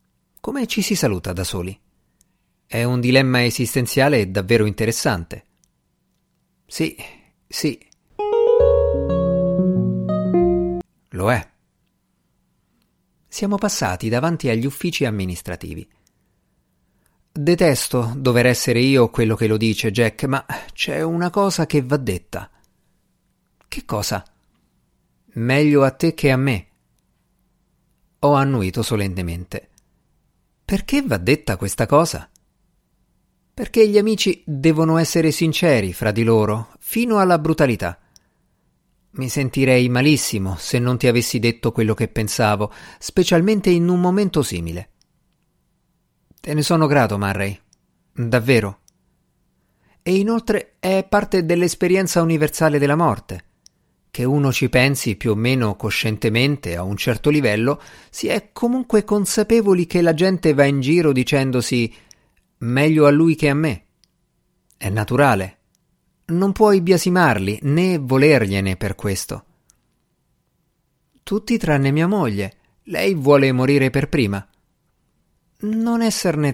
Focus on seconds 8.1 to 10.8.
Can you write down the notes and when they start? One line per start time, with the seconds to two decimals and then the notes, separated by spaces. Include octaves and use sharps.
8.19 G#4
8.32 A#4
8.47 B4
8.60 D#2 C#5
8.76 D#2
8.94 C#3
9.09 F3 C#5
9.26 F3
9.43 F3
9.59 F#3
9.76 A#2
9.93 A#2
10.09 F#3 D#5
10.25 F#3
10.34 F4
10.42 B1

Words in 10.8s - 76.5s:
lo è. Siamo passati davanti agli uffici amministrativi. Detesto dover essere io quello che lo dice, Jack, ma c'è una cosa che va detta. Che cosa? Meglio a te che a me. Ho annuito solennemente. Perché va detta questa cosa? Perché gli amici devono essere sinceri fra di loro, fino alla brutalità. Mi sentirei malissimo se non ti avessi detto quello che pensavo, specialmente in un momento simile. Te ne sono grato, Murray. Davvero. E inoltre è parte dell'esperienza universale della morte che uno ci pensi più o meno coscientemente a un certo livello, si è comunque consapevoli che la gente va in giro dicendosi meglio a lui che a me. È naturale. Non puoi biasimarli né volergliene per questo. Tutti tranne mia moglie. Lei vuole morire per prima. Non esserne